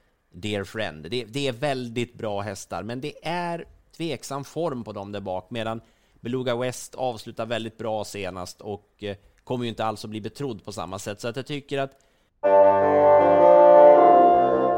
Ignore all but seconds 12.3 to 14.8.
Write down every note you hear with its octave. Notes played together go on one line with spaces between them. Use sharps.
G2 D4
G2 D4
D3
G2
F3 D4
F3
F3
D3
C2 F4
C2
C2
C2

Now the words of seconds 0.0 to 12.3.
Dear Friend. Det, det, är väldigt bra hästar, men det är tveksam form på dem där bak, medan Beluga West avslutar väldigt bra senast och eh, kommer ju inte alls att bli betrodd på samma sätt. Så att jag tycker att,